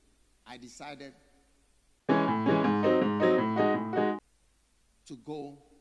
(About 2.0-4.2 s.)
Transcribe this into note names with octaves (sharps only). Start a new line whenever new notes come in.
E3 G#3 C#4
A2
E3 G#3 C#4
G#2
F#3 C4 D#4
G#2
F#3 C4 D#4
A2
G#3 D#4 F#4
A2
G#3 D#4 F#4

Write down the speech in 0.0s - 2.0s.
I decided